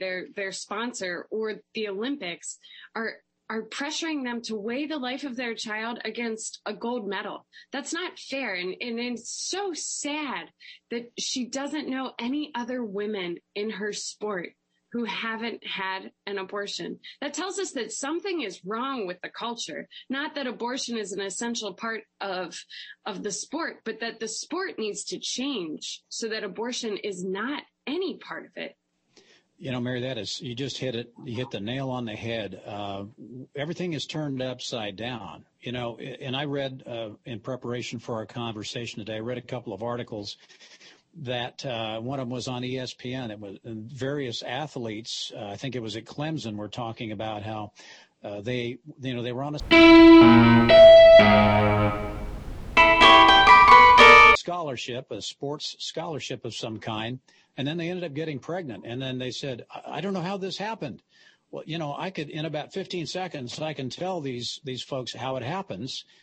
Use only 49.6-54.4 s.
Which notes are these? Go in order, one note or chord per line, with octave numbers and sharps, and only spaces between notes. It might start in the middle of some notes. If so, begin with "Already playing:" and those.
E4
A#2
E5
G#2
E4 A4 B5
E4 G4 C#5
G5
B5 D6
B4 C#6
A4 A#4 D5 D#5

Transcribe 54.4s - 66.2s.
scholarship, a sports scholarship of some kind, and then they ended up getting pregnant. And then they said, I, I don't know how this happened well, you know, I could in about 15 seconds, I can tell these these folks how it happens.